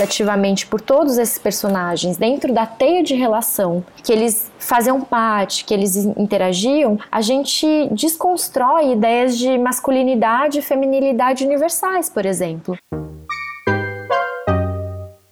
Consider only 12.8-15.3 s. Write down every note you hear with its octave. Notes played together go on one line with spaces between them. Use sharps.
D#2
D6 A#6 C#7 D7
G#2 G4 B4 G6 C7
B4 C#5 F5 C6 F6 G6
F#2 G4 D#5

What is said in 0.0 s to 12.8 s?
ativamente por todos esses personagens dentro da teia de relação que eles faziam parte, que eles interagiam, a gente desconstrói ideias de masculinidade e feminilidade universais, por exemplo.